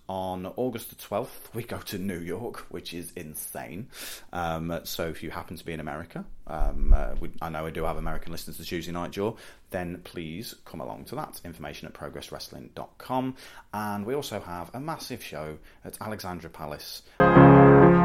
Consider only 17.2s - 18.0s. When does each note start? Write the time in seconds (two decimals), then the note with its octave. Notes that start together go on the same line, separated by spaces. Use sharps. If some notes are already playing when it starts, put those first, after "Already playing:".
Already playing: C#2 C#3 F3 G#4 C5
17.35 C#2 C#3 F3
17.82 F3